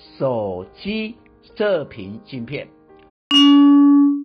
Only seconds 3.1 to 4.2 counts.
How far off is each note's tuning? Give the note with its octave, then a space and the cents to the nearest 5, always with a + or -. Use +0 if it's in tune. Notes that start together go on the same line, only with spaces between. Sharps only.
C#4 +45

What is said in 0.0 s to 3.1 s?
手机射频晶片。